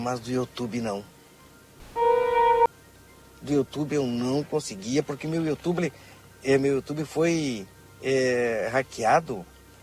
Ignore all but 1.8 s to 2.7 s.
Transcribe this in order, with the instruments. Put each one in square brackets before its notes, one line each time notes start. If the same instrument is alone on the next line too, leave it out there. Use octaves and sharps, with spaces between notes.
[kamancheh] A#4 B4